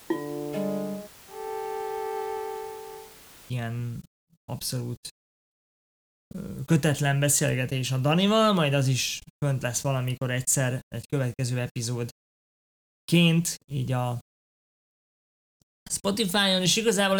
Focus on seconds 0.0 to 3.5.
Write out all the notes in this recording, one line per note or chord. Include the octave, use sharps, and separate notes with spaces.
D3 F4
G3 G#3
G4 A4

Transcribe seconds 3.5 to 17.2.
ilyen abszolút kötetlen beszélgetés a Danival, majd az is fönt lesz valamikor egyszer egy következő epizód ként, így a Spotify-on, és igazából